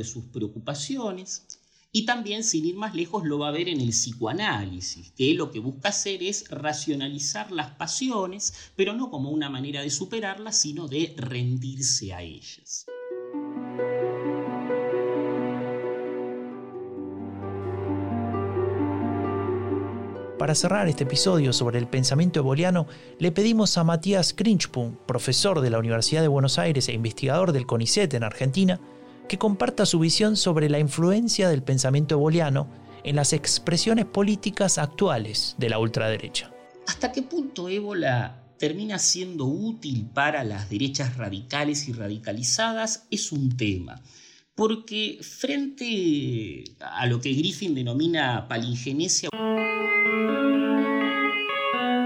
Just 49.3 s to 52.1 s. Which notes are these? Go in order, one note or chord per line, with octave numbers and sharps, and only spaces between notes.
A3
G#4
G#4
A3
C#4
A3
C#4
G#4
G#4
C#5
B3